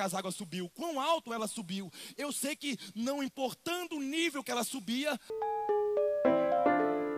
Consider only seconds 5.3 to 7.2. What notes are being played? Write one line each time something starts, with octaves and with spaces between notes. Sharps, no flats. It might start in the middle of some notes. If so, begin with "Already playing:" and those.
Already playing: A4
G#5
G#4
D5
C4 E4 D5
F5
D4 F4
A4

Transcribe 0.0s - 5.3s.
as águas subiu, quão alto ela subiu. Eu sei que não importando o nível que ela subia,